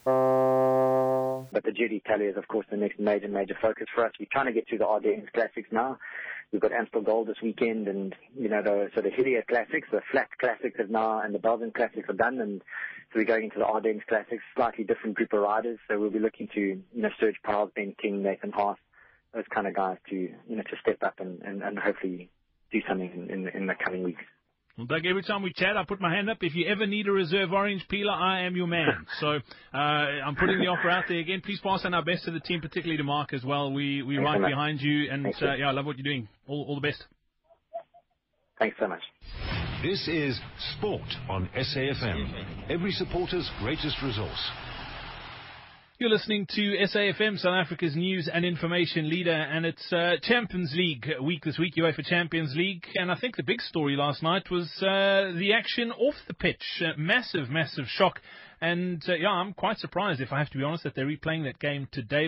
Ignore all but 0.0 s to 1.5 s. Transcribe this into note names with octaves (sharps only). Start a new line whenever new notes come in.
C3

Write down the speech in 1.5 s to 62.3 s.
But the Giro d'Italia is, of course, the next major major focus for us. We're trying to get to the Ardennes Classics now. We've got Amstel Gold this weekend, and you know, the so the Hillier Classics, the Flat Classics have now, and the Belgian Classics are done, and so we're going into the Ardennes Classics, slightly different group of riders. So we'll be looking to you know Serge Pauwels, Ben King, Nathan Haas, those kind of guys to you know to step up and, and, and hopefully do something in, in, in the coming weeks. Well, Doug, every time we chat, I put my hand up. If you ever need a reserve orange peeler, I am your man. so uh, I'm putting the offer out there again. Please pass on our best to the team, particularly to Mark as well. We we right behind you, and uh, yeah, I love what you're doing. All all the best. Thanks so much. This is Sport on SAFM, every supporter's greatest resource. You're listening to SAFM, South Africa's news and information leader, and it's uh, Champions League week this week, UEFA Champions League. And I think the big story last night was uh, the action off the pitch. Uh, massive, massive shock and uh, yeah, I'm quite surprised, if I have to be honest, that they're replaying that game today.